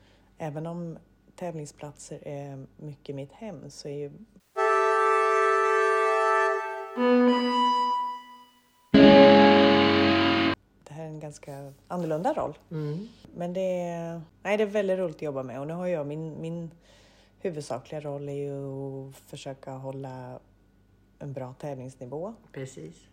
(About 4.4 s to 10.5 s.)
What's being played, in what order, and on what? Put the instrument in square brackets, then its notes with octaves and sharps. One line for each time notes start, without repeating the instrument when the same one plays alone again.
[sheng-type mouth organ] G4 A4 E5
[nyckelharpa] B3
B5
[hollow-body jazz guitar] G#3 [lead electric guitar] A#3 E4 [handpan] C#4